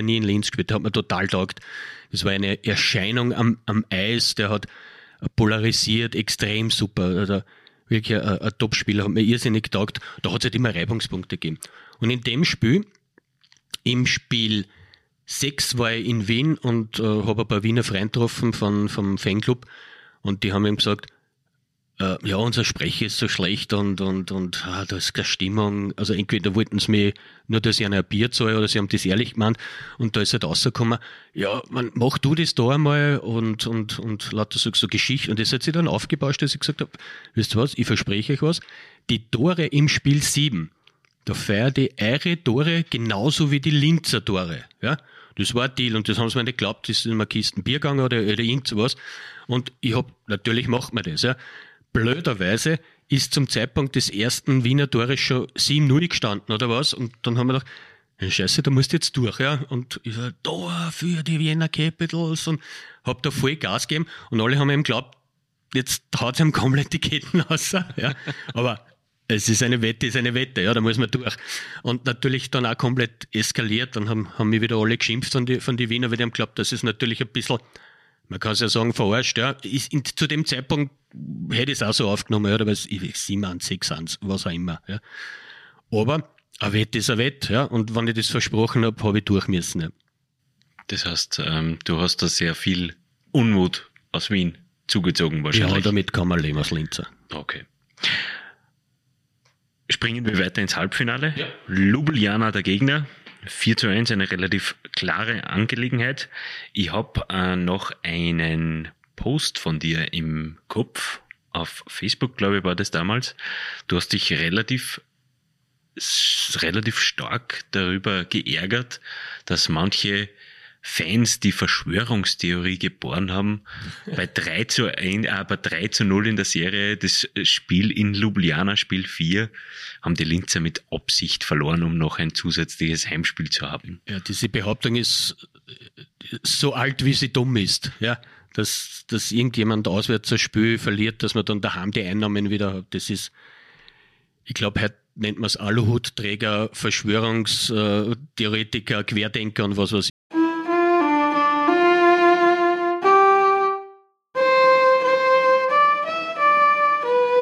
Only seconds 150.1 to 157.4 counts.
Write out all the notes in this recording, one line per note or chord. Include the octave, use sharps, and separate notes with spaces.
E4
F4
D4
D4
F4
G4
C5
C5
D5
E5
D5
B4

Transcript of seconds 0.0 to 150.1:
nie in Linz gespielt, der hat mir total taugt. Das war eine Erscheinung am, am Eis, der hat polarisiert, extrem super. Also wirklich ein, ein Top-Spieler, hat mir irrsinnig getaugt. Da hat es halt immer Reibungspunkte gegeben. Und in dem Spiel, im Spiel 6 war ich in Wien und äh, habe ein paar Wiener Freunde getroffen von, vom Fanclub und die haben ihm gesagt, äh, ja, unser Sprecher ist so schlecht und, und, und ah, da ist keine Stimmung. Also entweder wollten sie mir nur, dass ich ein Bier zahle oder sie haben das ehrlich gemeint. Und da ist halt rausgekommen, ja, man, mach du das da einmal und, und, und lauter so, so Geschichte. Und das hat sich dann aufgebauscht, dass ich gesagt habe, wisst ihr was, ich verspreche euch was, die Tore im Spiel 7, da feiert die eure Tore genauso wie die Linzer Tore. Ja? Das war ein Deal und das haben sie mir nicht geglaubt, das ist immer Kisten Bier gegangen oder, oder irgend. Und ich hab, natürlich macht man das, ja. Blöderweise ist zum Zeitpunkt des ersten Wiener Tores schon 7-0 gestanden oder was und dann haben wir gedacht, Scheiße, da musst du jetzt durch, ja. Und ich sag, da für die Vienna Capitals und hab da voll Gas gegeben und alle haben eben geglaubt, jetzt haut ihm komplett die Ketten raus, ja. Aber es ist eine Wette, ist eine Wette, ja, da muss man durch. Und natürlich dann auch komplett eskaliert, dann haben, haben mich wieder alle geschimpft von die, von die Wiener, weil die haben geglaubt, das ist natürlich ein bisschen, man kann es ja sagen, verarscht, ja. Ist in, zu dem Zeitpunkt hätte ich es auch so aufgenommen, ja, aber es ist 7 an, 6 an, was auch immer, ja. Aber, ein Wett ist ein Wett, ja, und wenn ich das versprochen habe, habe ich durch müssen, ja. Das heißt, ähm, du hast da sehr viel Unmut aus Wien zugezogen wahrscheinlich. Ja, damit kann man leben als Linzer. Okay. Springen wir weiter ins Halbfinale. Ja. Ljubljana der Gegner. 4 zu 1, eine relativ klare Angelegenheit. Ich habe äh, noch einen Post von dir im Kopf. Auf Facebook, glaube ich, war das damals. Du hast dich relativ relativ stark darüber geärgert, dass manche Fans die Verschwörungstheorie geboren haben, bei 3 zu 1, aber 3 zu 0 in der Serie, das Spiel in Ljubljana, Spiel 4, haben die Linzer mit Absicht verloren, um noch ein zusätzliches Heimspiel zu haben. Ja, diese Behauptung ist so alt, wie sie dumm ist, ja. Dass, dass irgendjemand auswärts ein Spiel verliert, dass man dann daheim die Einnahmen wieder hat. Das ist, ich glaube, heute nennt man es Aluhutträger, Verschwörungstheoretiker, Querdenker und was weiß